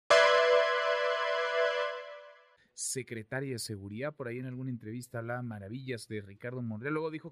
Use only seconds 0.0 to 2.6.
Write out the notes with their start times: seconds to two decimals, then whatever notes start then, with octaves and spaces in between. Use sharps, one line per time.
0.10 B4 D5 E5 C6 F#6 G#6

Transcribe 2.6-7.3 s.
secretaria de seguridad, por ahí en alguna entrevista hablaba maravillas de Ricardo Monreal, luego dijo